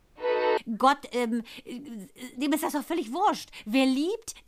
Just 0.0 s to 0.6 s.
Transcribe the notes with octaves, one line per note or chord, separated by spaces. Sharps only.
D#4 F#4 A4 B4